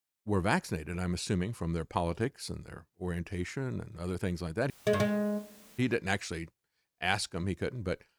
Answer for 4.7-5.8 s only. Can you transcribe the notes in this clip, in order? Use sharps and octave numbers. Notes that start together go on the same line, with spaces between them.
G#3
G2
G#3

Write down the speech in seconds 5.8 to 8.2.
He didn't actually ask them, he couldn't, but